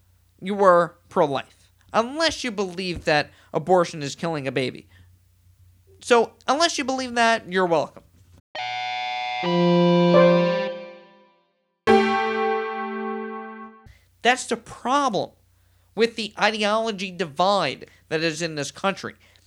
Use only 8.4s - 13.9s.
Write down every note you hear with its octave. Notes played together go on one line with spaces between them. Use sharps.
D#5 F#5
F3 G4 B5
C5 D5
A3 G4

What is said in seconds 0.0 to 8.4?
you were pro life, unless you believe that abortion is killing a baby. So, unless you believe that, you're welcome.